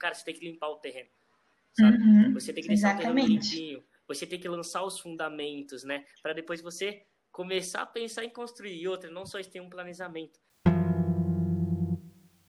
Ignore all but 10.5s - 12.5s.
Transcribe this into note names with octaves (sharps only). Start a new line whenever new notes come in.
F#2 C#3 E3 F3